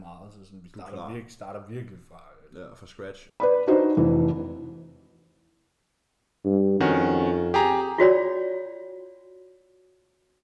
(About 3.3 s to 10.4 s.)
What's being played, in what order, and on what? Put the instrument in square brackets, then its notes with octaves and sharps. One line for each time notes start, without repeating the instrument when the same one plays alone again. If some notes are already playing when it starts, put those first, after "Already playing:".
[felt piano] B4 D5 B5
D4 D#4 F#4 C5
F1 E3
[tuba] G2
[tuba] F2 [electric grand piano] D#3 C#4 F#4
[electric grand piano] G4 G#4 A#5
[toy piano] F4 F#4 C#5 D5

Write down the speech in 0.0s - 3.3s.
meget, så sådan, vi er starter, virkelig, starter virkelig fra... Ja, fra scratch.